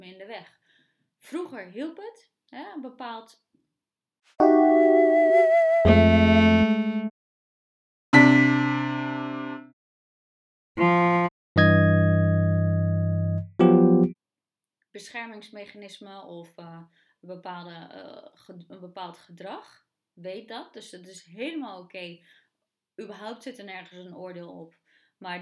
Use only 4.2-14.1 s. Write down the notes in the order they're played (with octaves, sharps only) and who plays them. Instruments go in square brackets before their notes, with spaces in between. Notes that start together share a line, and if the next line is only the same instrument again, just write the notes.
[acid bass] D#4 [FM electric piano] F#4 G4 [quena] E5
[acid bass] F2 [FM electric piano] G#3 [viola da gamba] A3
[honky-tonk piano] C3 D4 B6
[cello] F3
[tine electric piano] G2 E3 D#5 G#6
F3 F#3 B3 F4 G4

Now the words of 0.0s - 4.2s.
me in de weg? Vroeger hielp het, hè, een bepaald